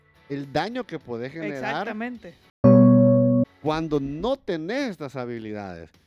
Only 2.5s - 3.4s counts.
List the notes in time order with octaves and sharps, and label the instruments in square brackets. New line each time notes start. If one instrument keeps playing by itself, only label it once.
[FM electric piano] B2 G3 B3 C#5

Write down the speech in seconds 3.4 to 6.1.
cuando no tenés estas habilidades.